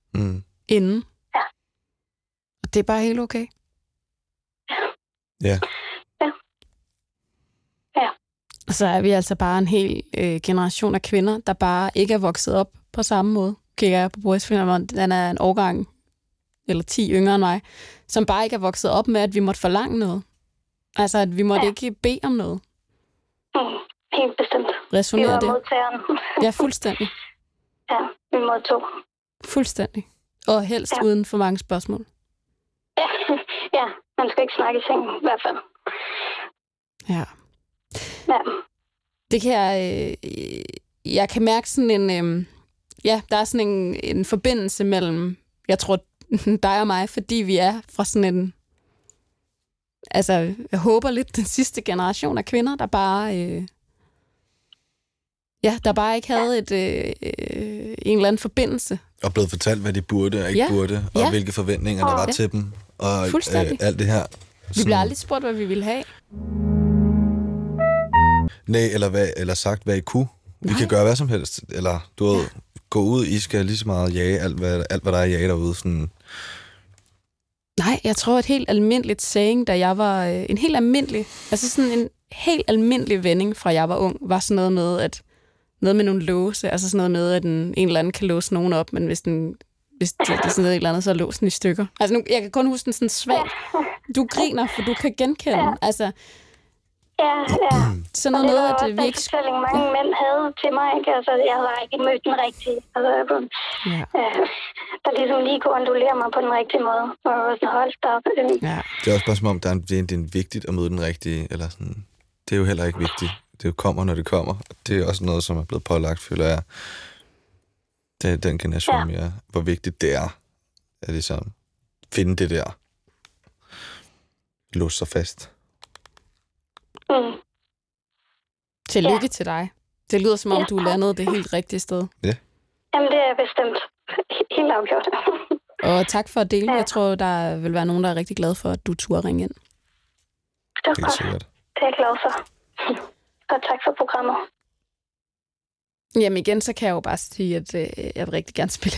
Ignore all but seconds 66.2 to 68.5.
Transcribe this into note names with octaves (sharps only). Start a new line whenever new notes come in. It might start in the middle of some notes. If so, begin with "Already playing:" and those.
D#2 G#3
E5
E2 A#5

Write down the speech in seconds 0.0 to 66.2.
Mm. inden. Ja. Det er bare helt okay. Ja. Og så er vi altså bare en hel øh, generation af kvinder, der bare ikke er vokset op på samme måde. Kigger jeg på brystfilmen, den er en årgang eller 10 yngre end mig, som bare ikke er vokset op med, at vi måtte forlange noget. Altså, at vi måtte Ja. ikke bede om noget. Mm, helt bestemt. Resonerer det? modtageren. Ja, fuldstændig. ja, vi modtog. Fuldstændig. Og helst ja. Ja. uden for mange spørgsmål. Ja, ja, man skal ikke snakke i sengen, i hvert fald. Ja. Ja. Det kan jeg... Øh, jeg kan mærke sådan en... Øh, ja, der er sådan en, en forbindelse mellem, jeg tror, dig og mig, fordi vi er fra sådan en... Altså, jeg håber lidt den sidste generation af kvinder, der bare... Øh, ja, der bare ikke havde et, øh, øh, en eller anden forbindelse. Og blevet fortalt, hvad de burde og ikke Ja. burde, og Ja. hvilke forventninger der var Ja. til dem, og øh, alt det her. Vi bliver aldrig spurgt, hvad vi ville have.